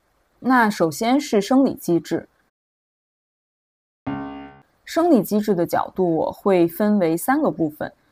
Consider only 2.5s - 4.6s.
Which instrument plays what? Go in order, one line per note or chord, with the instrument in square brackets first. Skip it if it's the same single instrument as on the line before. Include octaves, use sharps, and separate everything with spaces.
[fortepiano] C#2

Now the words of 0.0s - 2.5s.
那首先是生理机制，